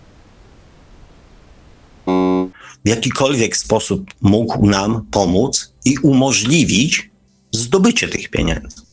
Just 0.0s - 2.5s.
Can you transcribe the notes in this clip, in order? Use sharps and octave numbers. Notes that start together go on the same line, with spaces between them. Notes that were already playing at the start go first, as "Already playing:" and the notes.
F#2